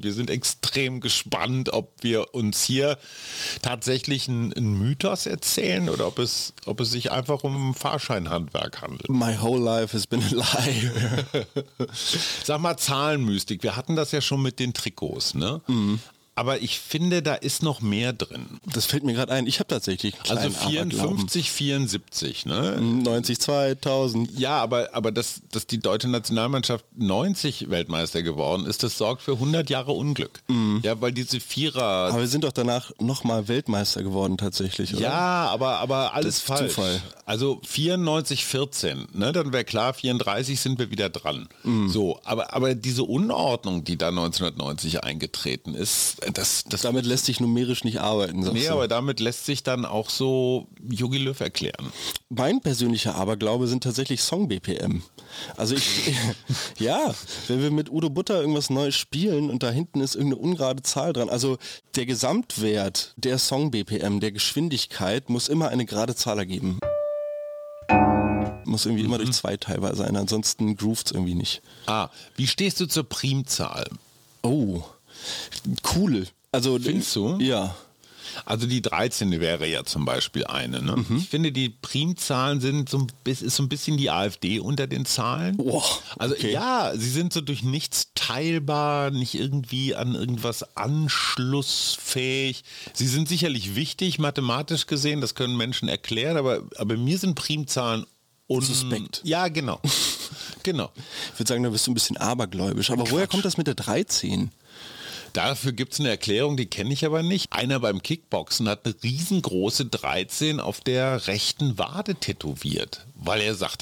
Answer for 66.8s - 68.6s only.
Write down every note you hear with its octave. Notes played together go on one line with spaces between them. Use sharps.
D5
D2 G#2 D4 F#5 A5 D#7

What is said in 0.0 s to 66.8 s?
wir sind extrem gespannt, ob wir uns hier tatsächlich einen, einen Mythos erzählen oder ob es, ob es sich einfach um Fahrscheinhandwerk handelt. My whole life has been a lie. Sag mal Zahlenmystik, wir hatten das ja schon mit den Trikots, ne? Aber ich finde, da ist noch mehr drin. Das fällt mir gerade ein. Ich habe tatsächlich Also kleinen Aberglauben. 54, 74, ne? 90, 2000. Ja, aber, aber dass, dass die deutsche Nationalmannschaft 90 Weltmeister geworden ist, das sorgt für 100 Jahre Unglück. Ja, weil diese Vierer... Aber wir sind doch danach nochmal Weltmeister geworden tatsächlich, oder? Ja, aber, aber alles falsch. Zufall. Also 94, 14, ne, dann wäre klar, 34 sind wir wieder dran. Mhm. So, aber, aber diese Unordnung, die da 1990 eingetreten ist, das, das Damit lässt sich numerisch nicht arbeiten. sagst Nee, du. aber damit lässt sich dann auch so Jogi Löw erklären. Mein persönlicher Aberglaube sind tatsächlich Song-BPM. Also ich, ja, wenn wir mit Udo Butter irgendwas Neues spielen und da hinten ist irgendeine ungerade Zahl dran. Also der Gesamtwert der Song-BPM, der Geschwindigkeit, muss immer eine gerade Zahl ergeben.